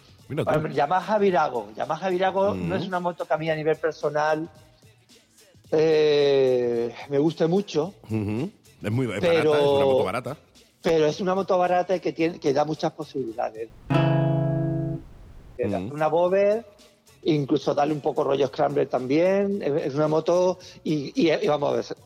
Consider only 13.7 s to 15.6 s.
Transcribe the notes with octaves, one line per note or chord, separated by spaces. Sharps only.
C#3 E3 E4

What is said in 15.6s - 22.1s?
De Mm. hacer una bober, incluso darle un poco rollo scrambler también. Es una moto y, y- y vamos a ver,